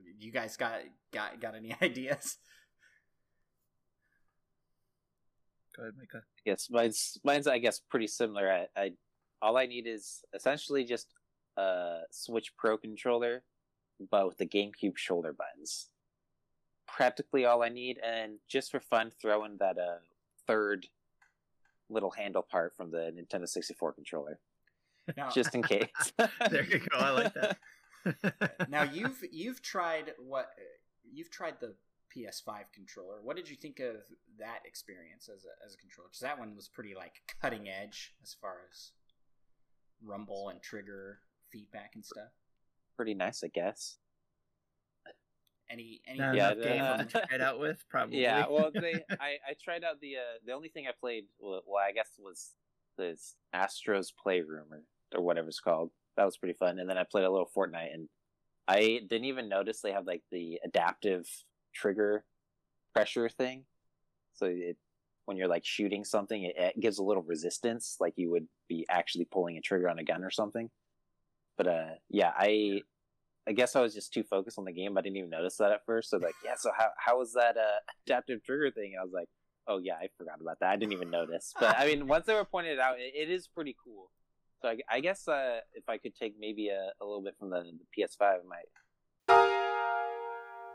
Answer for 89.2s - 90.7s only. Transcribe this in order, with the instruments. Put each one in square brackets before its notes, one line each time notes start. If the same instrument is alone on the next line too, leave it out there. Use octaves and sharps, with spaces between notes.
[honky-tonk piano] G4 A#4 F5 G#5 A#5 D#6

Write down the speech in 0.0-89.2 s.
you guys got got got any ideas? Go ahead, Micah. Yes, mine's mine's I guess pretty similar. I, I all I need is essentially just a Switch Pro controller, but with the GameCube shoulder buttons. Practically all I need, and just for fun, throw in that uh, third little handle part from the Nintendo 64 controller, Now, just in case. There you go. I like that. now you've you've tried what you've tried the PS5 controller. What did you think of that experience as a as a controller? Because that one was pretty like cutting edge as far as rumble and trigger feedback and stuff. Pretty nice, I guess. Any any Yeah, uh, to try it out with, probably. Yeah, well, they I, I tried out the uh, the only thing I played well, well I guess was this Astro's Playroom or or whatever it's called. That was pretty fun. And then I played a little Fortnite, and I didn't even notice they have like the adaptive trigger pressure thing. So it when you're like shooting something, it, it gives a little resistance, like you would be actually pulling a trigger on a gun or something. But uh, yeah, I I guess I was just too focused on the game. I didn't even notice that at first. So like, yeah. So how how was that uh, adaptive trigger thing? I was like, oh yeah, I forgot about that. I didn't even notice. But I mean, once they were pointed out, it, it is pretty cool. So I, I guess uh, if I could take maybe a, a little bit from the, the PS5, I might